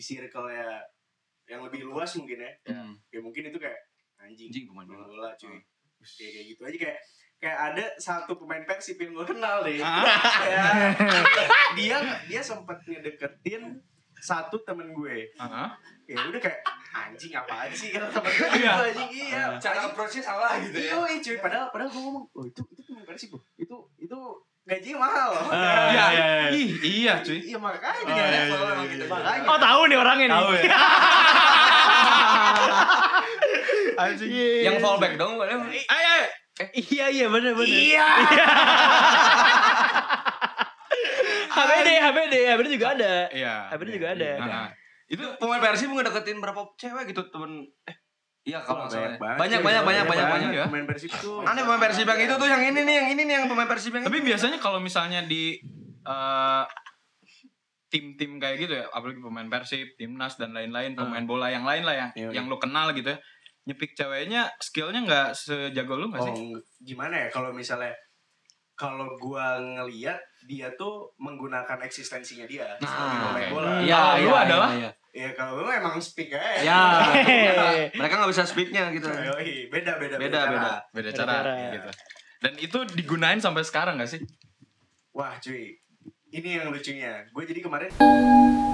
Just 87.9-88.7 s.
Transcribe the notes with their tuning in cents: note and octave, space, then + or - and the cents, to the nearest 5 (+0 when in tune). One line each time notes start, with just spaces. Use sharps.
B3 +0 D4 +15 G#5 -25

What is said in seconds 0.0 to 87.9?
circle ya yang lebih luas mungkin ya, Hmm. ya mungkin itu kayak anjing, Anjing pemain main bola. bola cuy. Kayak kayak gitu aja kayak kayak ada satu pemain Persib yang gue kenal deh. Ah. Kayak dia dia sempat ngedeketin satu temen gue. Heeh. Ya udah kayak anjing apaan sih kata temen gue Iya. gitu, anjing iya. Cara approach-nya salah gitu ya. Iya, cuy. Padahal padahal gue ngomong, oh itu itu pemain Persib. Itu itu gaji mahal loh. Ah, Iya, iya, iya. ih, iya cuy. Iya makanya Oh, iya, iya, iya, gitu. iya. Makanya. Oh tahu nih orangnya nih. Tahu ya. Anjing. Yang fallback dong. Ayo, ayo. Iya iya benar benar. Iya. HBD HBD HBD juga ada. Iya. HBD juga ada. Nah, Itu pemain Persib ngedeketin berapa cewek gitu temen eh iya kalau nggak salah. ya. banget. Banyak banyak banyak banyak banyak. ya. Pemain Persib tuh. Aneh pemain Persib yang itu tuh yang ini nih yang ini nih yang pemain Persib yang Tapi itu. biasanya kalau misalnya di eh, tim-tim kayak gitu ya, apalagi pemain Persib, timnas dan lain-lain, pemain bola yang lain lah yang Iya, yang lu kenal gitu ya. Nyepik ceweknya skillnya nggak sejago lu nggak Oh, sih? gimana ya kalau misalnya kalau gua ngeliat dia tuh menggunakan eksistensinya dia sebagai Nah, pemain oke. bola. Hmm. Iya, Kalau lu iya, adalah? iya, Ya kalau gue emang speak aja. iya. Ya. Mereka nggak bisa speaknya gitu. Yoi, beda beda Beda, cara. beda. Beda Beda cara, cara. gitu. Dan itu digunain sampai sekarang gak sih? Wah cuy, ini yang lucunya. Gue jadi kemarin